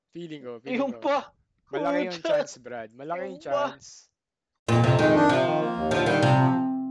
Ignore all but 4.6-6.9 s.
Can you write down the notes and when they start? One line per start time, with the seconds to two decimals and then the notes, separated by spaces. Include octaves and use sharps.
4.68 F2 A#2
4.84 F2 C3
4.99 D#3 G#3
5.15 D4
5.29 C3 F3
5.45 D#3
5.60 A#3
5.76 D#2
5.91 D3 F3
6.06 D#3 G3
6.22 C3 F3
6.38 F3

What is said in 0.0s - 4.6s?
Feeling ko, feeling Yung ko. pa. Malaki yung chance, Brad. Malaki yung chance.